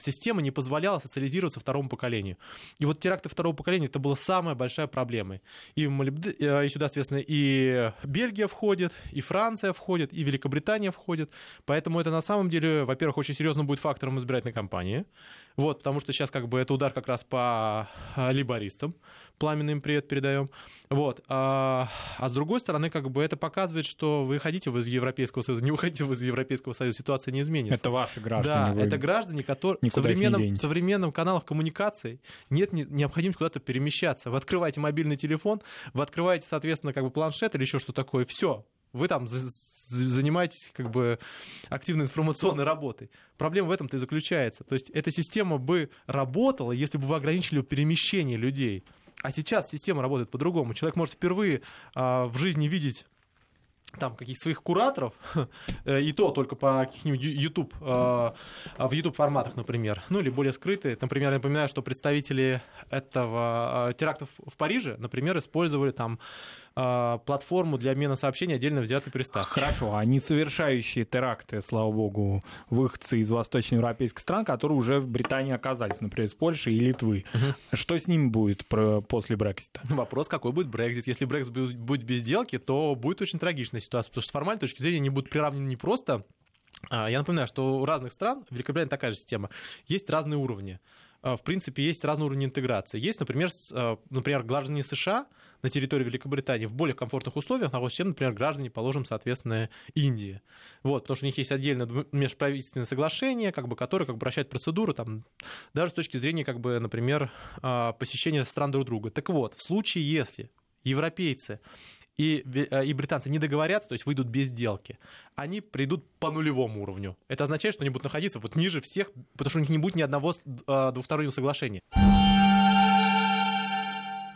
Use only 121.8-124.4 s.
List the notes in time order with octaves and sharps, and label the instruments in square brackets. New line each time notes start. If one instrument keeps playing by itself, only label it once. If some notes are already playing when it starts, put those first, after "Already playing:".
[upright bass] D#3 G3 [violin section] A4 G5 F6